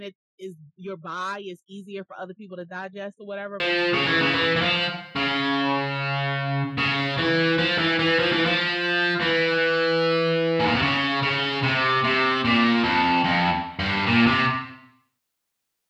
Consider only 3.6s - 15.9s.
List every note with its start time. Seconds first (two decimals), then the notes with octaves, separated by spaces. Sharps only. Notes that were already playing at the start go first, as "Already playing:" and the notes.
Already playing: F3
3.94 C#3
4.07 E3
4.21 C#3
4.34 E3
4.56 E3
4.61 F3
5.16 C#3
6.78 C#3
7.18 E3
7.58 F3
7.78 E3
7.99 E3
8.19 F3
8.32 E3
8.45 F3
9.20 E3
10.60 G#2
10.67 A#2
10.75 C3
10.82 C#3
11.23 C#3
11.63 C3
12.04 C3
12.45 A#2
12.84 F2
13.25 F2
13.79 G2
14.07 A#2
14.27 C3